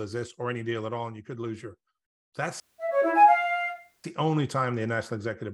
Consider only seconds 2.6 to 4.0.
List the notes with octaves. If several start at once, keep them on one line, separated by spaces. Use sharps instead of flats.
E5
C#5
E4
G#5
F5